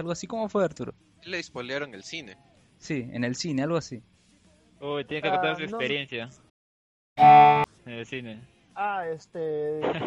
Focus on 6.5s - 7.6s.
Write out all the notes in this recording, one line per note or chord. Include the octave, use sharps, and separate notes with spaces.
D3 A3 F#5